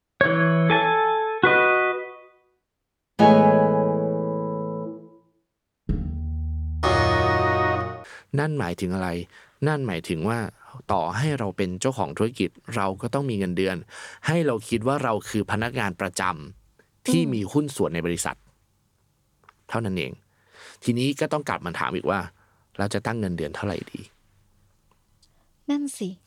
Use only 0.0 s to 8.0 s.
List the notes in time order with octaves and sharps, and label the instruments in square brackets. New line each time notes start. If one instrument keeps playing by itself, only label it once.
[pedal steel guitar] E3 C#5
A4 G#5 A5
F#4 B4 D#5
[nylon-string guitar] A2 E3 G#3 B3 C#5 G#5
[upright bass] D#2
[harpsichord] F#2 A#2 [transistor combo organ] D#4 F#4 D#5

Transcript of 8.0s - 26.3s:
นั่นหมายถึงอะไรนั่นหมายถึงว่าต่อให้เราเป็นเจ้าของธุรกิจ เราก็ต้องมีเงินเดือนให้เราคิดว่าเราคือพนักงานประจำที่มีหุ้นส่วนในบริษัทเท่านั้นเองทีนี้ก็ต้องกลับมาถามอีกว่าเราจะตั้งเงินเดือนเท่าไหร่ดีนั่นสิ